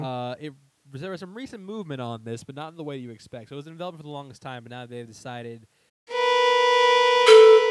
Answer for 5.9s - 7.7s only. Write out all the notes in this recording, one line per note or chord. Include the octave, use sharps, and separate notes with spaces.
A#4 B4
A4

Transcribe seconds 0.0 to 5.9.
Uh, it there was some recent movement on this, but not in the way you expect. So it was in development for the longest time, but now they've decided